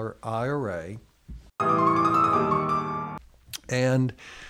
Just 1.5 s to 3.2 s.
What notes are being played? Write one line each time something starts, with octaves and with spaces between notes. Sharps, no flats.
A2 E3 G3 D#6
D6
C6
C#6
D6
D#6
E6
D#6
D#2 D#3 G3 D6
C#6
D6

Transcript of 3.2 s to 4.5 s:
and